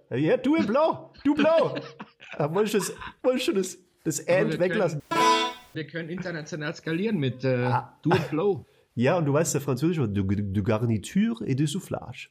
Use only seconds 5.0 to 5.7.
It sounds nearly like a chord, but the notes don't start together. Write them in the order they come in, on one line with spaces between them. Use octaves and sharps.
E4 A3 B3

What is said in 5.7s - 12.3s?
können, wir können international skalieren mit äh, Ah. Do and Blow. Ja, und du weißt, der Französische, du, du Garniture et de Soufflage.